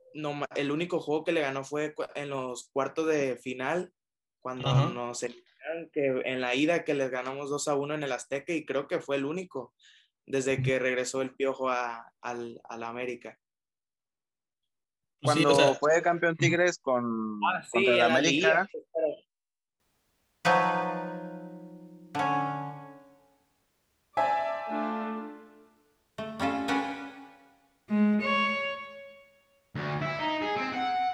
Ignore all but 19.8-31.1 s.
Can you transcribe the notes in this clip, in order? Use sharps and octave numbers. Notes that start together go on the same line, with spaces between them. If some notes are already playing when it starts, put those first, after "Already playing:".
F3 F#3 D#4 B4
D3 C#4
C5 D5 E5 G#5 A5
A3 D4 F4
A3
G3 C#4 F4 A4
C#4 D4 G4 B4 F#5 G#5
G#3
C#5
D2
E4
D#4
G#4
C4
F#5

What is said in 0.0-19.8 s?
no, el único juego que le ganó fue en los cuartos de final, cuando Ajá. nos eliminaron, que en la ida que les ganamos 2 a 1 en el Azteca y creo que fue el único desde que regresó el Piojo a, al, al América. Sí, Cuando o sea, fue campeón Tigres con, Ah, contra el en la América, liguilla,